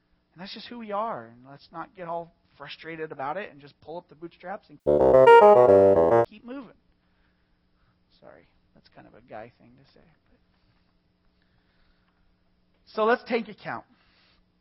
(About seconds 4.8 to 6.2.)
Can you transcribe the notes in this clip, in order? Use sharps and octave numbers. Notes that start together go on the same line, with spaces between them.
D2
C2
C3
A#4
G#3
B2
G2
E2
A#2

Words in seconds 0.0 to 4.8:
And that's just who we are. And let's not get all frustrated about it and just pull up the bootstraps and